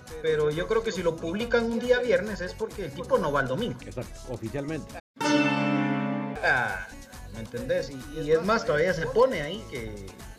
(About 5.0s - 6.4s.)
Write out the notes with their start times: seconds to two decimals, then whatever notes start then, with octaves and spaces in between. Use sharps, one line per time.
5.21 C#3 G#3 C4 D4 A4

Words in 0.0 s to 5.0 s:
pero yo creo que si lo publican un día viernes es porque el tipo no va el domingo. Exacto, oficialmente.